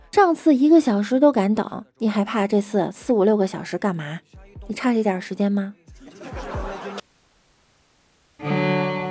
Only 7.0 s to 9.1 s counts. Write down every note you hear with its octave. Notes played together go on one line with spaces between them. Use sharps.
D3 F#3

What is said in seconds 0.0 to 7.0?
上次一个小时都敢等，你还怕这次四五六个小时干嘛？你差这点时间吗？